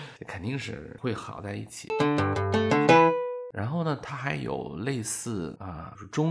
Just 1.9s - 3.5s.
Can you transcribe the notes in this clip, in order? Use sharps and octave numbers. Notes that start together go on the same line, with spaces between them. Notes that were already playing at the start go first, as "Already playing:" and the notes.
Already playing: A4
D3
G2
G2
A3
D3
E3 B4